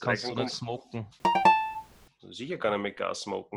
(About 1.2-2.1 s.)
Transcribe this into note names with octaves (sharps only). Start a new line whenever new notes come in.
A#5
G5
A5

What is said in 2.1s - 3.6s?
Sicher kann ich mit Gas smoken.